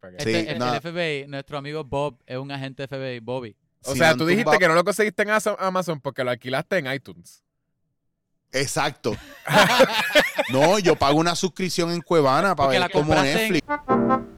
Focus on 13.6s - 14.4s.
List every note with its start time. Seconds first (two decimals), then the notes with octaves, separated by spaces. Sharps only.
13.69 D4
13.88 C2 A#2 G3 A#3 C4 E4
14.09 C4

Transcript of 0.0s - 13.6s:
para que- Sí, Este, el, no. el FBI, nuestro amigo Bob, es un agente FBI, Bobby. O Si sea, tú dijiste tumbado- que no lo conseguiste en Amazon porque lo alquilaste en iTunes. Exacto. no, yo pago una suscripción en Cuevana para Porque ver compraste, Netflix.